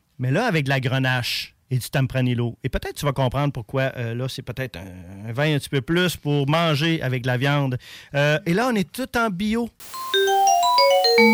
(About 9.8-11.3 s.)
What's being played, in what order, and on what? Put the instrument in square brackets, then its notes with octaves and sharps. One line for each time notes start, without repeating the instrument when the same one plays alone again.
[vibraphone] C6
G4
G5
F5
B5
C#5
F#5
A#4
A3